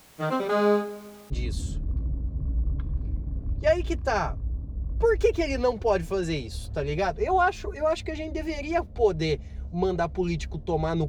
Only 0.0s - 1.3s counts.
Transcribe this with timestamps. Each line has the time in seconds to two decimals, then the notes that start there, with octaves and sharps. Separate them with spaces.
0.20 D#3
0.30 C4
0.39 G3
0.49 G#3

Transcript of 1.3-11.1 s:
disso. E aí que tá. Por que, que ele não pode fazer isso, tá ligado? Eu acho, eu acho que a gente deveria poder mandar político tomar no